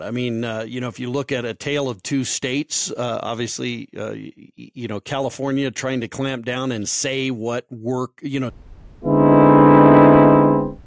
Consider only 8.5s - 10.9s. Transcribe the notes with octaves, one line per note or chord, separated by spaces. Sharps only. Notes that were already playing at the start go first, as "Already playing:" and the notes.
D3 G#3 B3 C4 D#4 E4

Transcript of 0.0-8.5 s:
I mean, uh, you know, if you look at a tale of two states, uh, obviously, uh, you know, California trying to clamp down and say what work, you know,